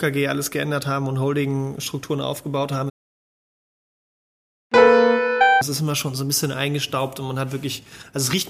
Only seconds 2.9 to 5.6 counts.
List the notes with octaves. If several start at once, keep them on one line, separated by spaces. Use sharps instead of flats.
A#3 A4 B4
G5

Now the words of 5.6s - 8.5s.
Es ist immer schon so ein bisschen eingestaubt und man hat wirklich, also es riecht